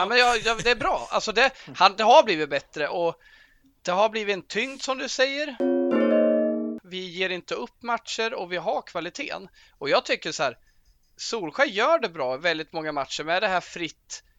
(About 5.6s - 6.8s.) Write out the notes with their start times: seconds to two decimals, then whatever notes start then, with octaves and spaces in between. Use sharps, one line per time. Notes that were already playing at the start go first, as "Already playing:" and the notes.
Already playing: C4 F4 G#4 C#5
5.91 A#3 D#4 G#4 C5
6.00 C#5
6.11 D#5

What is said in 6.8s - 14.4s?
Vi ger inte upp matcher och vi har kvaliteten. Och jag tycker så här. Solskär gör det bra i väldigt många matcher med det här fritt